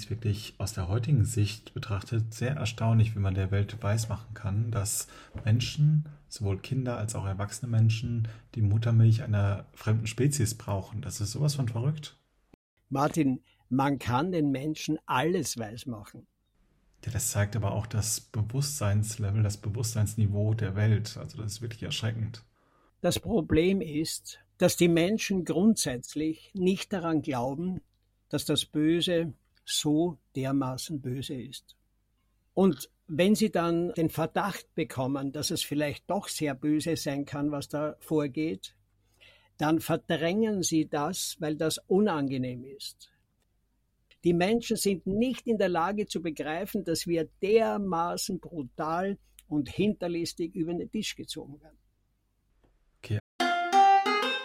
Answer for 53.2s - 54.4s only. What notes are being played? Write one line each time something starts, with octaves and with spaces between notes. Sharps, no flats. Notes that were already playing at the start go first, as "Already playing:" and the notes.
F4
G4
G#4
C5